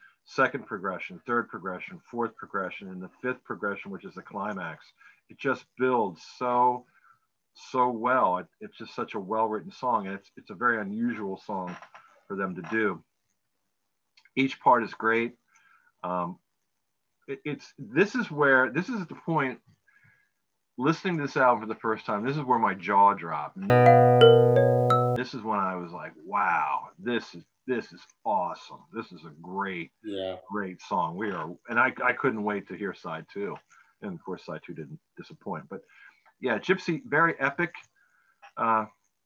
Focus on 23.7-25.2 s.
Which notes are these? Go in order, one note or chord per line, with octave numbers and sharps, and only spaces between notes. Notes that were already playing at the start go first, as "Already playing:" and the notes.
Already playing: B2
F5
A#4
C#5
E6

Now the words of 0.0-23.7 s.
second progression, third progression, fourth progression, and the fifth progression, which is the climax. It just builds so so well. It, it's just such a well written song, and it's it's a very unusual song for them to do. Each part is great. Um, it, it's this is where this is the point. Listening to this album for the first time, this is where my jaw dropped, and